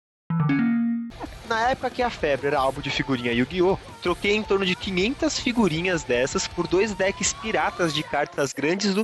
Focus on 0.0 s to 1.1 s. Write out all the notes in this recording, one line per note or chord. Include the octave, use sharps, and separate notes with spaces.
E3
D3
C#4
A#3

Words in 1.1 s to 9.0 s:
Na época que a febre era álbum de figurinha Yu-Gi-Oh! Troquei em torno de 500 figurinhas dessas por dois decks piratas de cartas grandes do